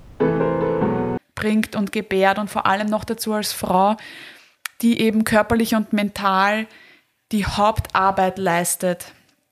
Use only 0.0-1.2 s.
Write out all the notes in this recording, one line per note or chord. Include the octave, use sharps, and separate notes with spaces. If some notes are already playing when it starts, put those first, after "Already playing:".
F2 C3 E3 A3 A4 B4
A#4 C5
A4 B4
E2 B2 F#3